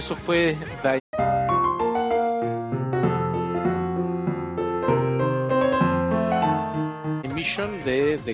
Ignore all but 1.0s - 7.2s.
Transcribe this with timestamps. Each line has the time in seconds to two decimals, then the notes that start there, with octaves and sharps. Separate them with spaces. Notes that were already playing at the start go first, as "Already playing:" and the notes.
1.13 D#5
1.18 C2 F5
1.49 F3 C#6
1.64 C6
1.80 A#3 A5
1.95 F#5
2.11 A#3 F5
2.42 A#2
2.72 C3
2.93 F#4
3.03 F2 A4
3.34 F3 A4
3.55 F4
3.65 F2 F#4
3.96 F3
4.27 F2
4.58 F3 A4
4.83 C5
4.88 C3 A#4
5.19 D#3 C5
5.49 C4 C5
5.61 C#5
5.72 C5
5.81 F2
6.11 A3
6.32 F#5
6.42 D#3 A5
6.74 D#3
7.04 D#3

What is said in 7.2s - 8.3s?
Emission de The